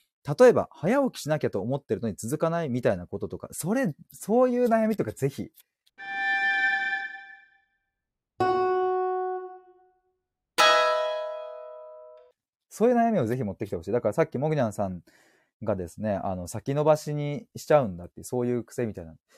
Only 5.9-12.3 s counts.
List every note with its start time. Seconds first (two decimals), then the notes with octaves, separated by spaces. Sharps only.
6.04 G5 A6
8.40 F#4
10.58 B4 D#5 E5 G#5